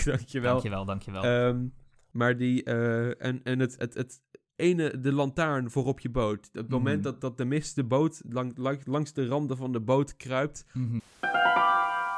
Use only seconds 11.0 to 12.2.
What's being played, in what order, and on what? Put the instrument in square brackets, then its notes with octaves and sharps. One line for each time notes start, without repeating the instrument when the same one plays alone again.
[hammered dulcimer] G5
F5
B5
D6